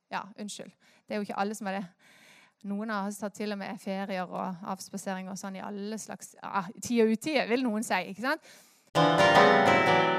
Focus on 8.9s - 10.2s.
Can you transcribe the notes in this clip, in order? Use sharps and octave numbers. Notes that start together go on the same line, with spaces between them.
D3 E3 F3
G3 F4 A#4
C#3 F3 G3 A3 B3 C4
F#3 C4 E4
E3 F#3 D5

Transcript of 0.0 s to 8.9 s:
Ja, unnskyld. Det er jo ikke alle som er det. Noen av oss har til og med ferier og avspaseringer og sånn i alle slags ja, tid og utide, vil noen si. ikke sant?